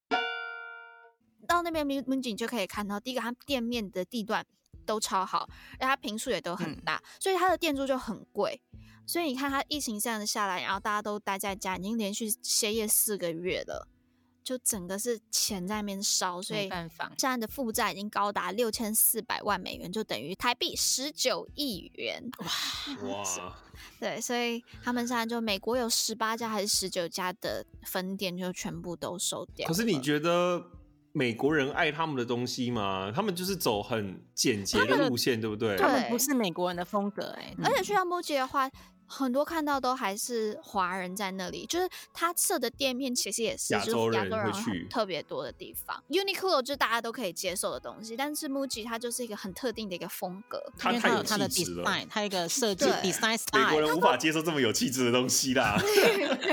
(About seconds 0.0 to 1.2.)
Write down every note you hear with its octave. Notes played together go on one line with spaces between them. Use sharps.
A#4 F5 F#5